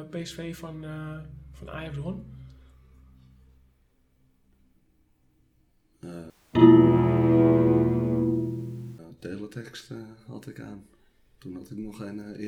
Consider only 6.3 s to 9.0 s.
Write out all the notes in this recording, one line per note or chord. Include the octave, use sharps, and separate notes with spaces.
E2 B2 F3 G#3 A#3 E4 F4